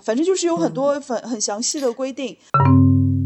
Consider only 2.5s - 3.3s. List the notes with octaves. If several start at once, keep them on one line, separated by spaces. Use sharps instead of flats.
C#3
G2
C4